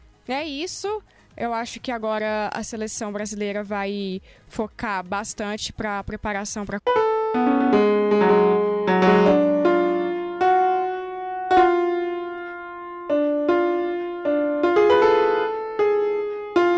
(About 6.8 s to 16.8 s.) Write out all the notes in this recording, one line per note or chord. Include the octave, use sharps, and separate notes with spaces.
B4
A4
B3
C#4
B3
G#3
G#3
F#3
G#3
F#3
F#3
G#3
D4
F4
F#4
F#4
F4
D4
F4
D4
F4
G#4
B4
A4
G#4
F4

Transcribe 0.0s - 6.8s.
é isso. Eu acho que agora a seleção brasileira vai focar bastante para a preparação para a